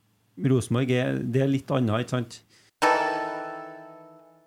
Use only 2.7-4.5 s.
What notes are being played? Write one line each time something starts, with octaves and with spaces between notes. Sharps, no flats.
D#3 E3 A4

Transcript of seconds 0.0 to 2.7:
Rosenborg er, er litt annet, ikke sant?